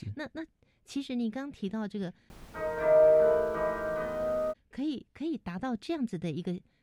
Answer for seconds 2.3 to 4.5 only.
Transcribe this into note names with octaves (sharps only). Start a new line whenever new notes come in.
F3 D#4 A#4
C3 D#3 E4 G4
A3 B4
E3 F3 D#4 G4
B3 D#5